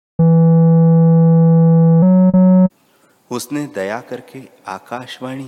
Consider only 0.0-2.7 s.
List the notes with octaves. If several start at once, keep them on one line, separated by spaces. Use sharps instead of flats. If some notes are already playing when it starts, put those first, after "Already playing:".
E3
F#3
F#3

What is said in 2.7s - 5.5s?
उसने दया करके आकाशवाणी